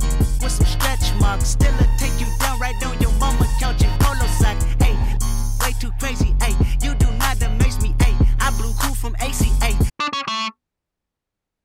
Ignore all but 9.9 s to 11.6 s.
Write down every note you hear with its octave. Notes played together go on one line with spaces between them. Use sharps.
D4
C#4
A3